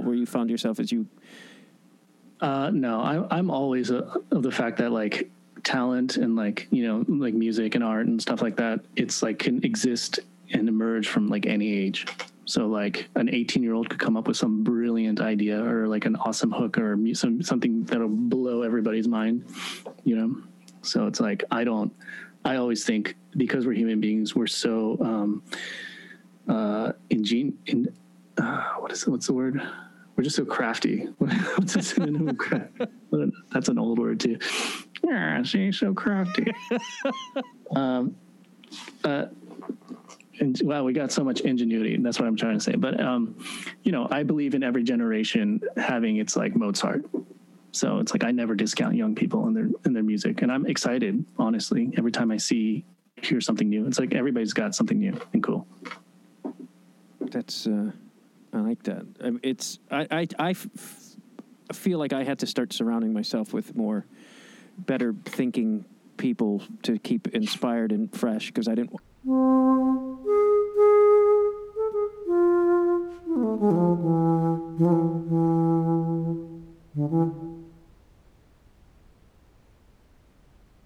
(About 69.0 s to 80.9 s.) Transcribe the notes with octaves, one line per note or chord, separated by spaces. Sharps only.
C4
G#4
G#4
A4
G#4
F4
E4
B3
A3
G#3
E3
F3
E3
E3
F3
E3
E3
D3
E3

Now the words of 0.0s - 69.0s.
where you found yourself as you. Uh, no, I, I'm always a, of the fact that like talent and like you know like music and art and stuff like that, it's like can exist and emerge from like any age. So like an 18 year old could come up with some brilliant idea or like an awesome hook or some something that'll blow everybody's mind, you know. So it's like I don't. I always think because we're human beings, we're so um, uh, ingene in uh, what is it? What's the word? We're just so crafty. What's a synonym of craft? That's an old word too. Yeah, she's so crafty. um, uh, and wow, we got so much ingenuity. That's what I'm trying to say. But um, you know, I believe in every generation having its like Mozart. So it's like I never discount young people and their and their music, and I'm excited honestly every time I see hear something new. It's like everybody's got something new and cool. That's. Uh, I like that. Um, It's. I. I. I f- feel like I had to start surrounding myself with more better thinking people to keep inspired and fresh because I didn't.